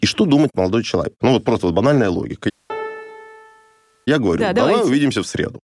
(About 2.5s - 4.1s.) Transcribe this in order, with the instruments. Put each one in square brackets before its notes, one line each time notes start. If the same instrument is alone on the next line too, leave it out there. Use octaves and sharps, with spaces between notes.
[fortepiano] A4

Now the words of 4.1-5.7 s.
Я говорю, да, давай давайте. увидимся в среду.